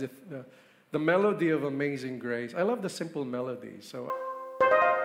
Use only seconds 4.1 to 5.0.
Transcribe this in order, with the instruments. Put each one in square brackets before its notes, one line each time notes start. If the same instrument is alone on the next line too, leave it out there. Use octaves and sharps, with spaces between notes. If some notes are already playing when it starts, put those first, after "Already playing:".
Already playing: [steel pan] C5
C5
D#5
F5